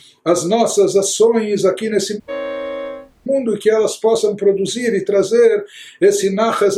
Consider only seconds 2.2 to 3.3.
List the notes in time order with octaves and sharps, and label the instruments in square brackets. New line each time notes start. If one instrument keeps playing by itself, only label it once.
[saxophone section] C4 D#4 A#4 C#5